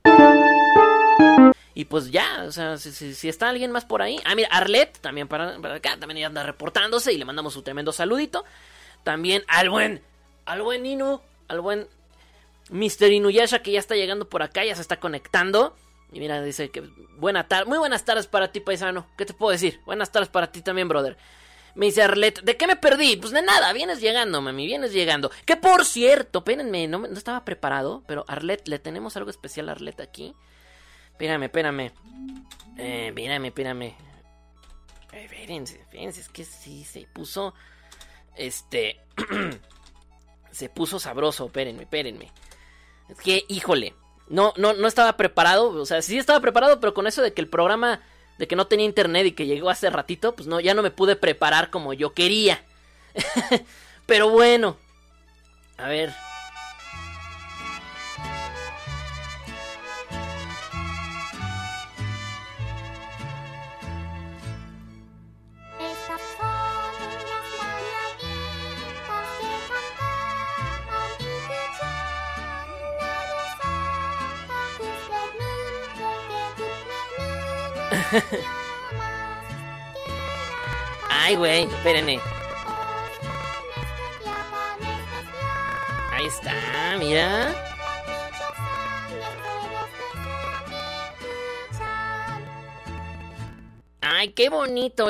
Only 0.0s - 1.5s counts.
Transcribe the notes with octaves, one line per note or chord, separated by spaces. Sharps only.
D#4 E4 A4 A5
D4
G#4 A4
D#4 G#5
C4